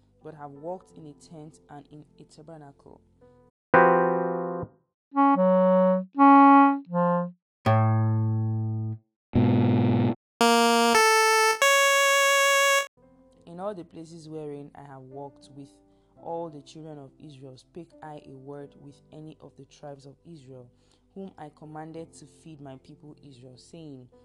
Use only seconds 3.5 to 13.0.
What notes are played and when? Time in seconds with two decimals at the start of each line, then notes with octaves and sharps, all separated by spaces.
3.74 F3 C4 F#4 G4 B4
5.14 C#4
5.36 F#3
6.17 C#4
6.89 F3
7.66 A2
9.35 G#2 B2
10.41 A#3
10.95 A4
11.62 C#5